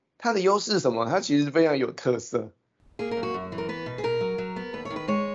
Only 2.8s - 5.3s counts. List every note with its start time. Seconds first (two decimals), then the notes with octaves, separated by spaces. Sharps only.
2.99 A#3 G#4
3.11 A#4
3.17 F#2
3.23 F#4
3.34 F#2
3.52 E3
3.58 A#4
3.69 B3 B4
3.86 B2
3.98 G#4
4.03 B2 A#4
4.21 F#3
4.38 F#3
4.56 B3
4.73 D#2 B4
4.85 C#5
4.90 D#3
4.96 B4
5.08 G#3 C#5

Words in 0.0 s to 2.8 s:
它的优势什么？它其实非常有特色，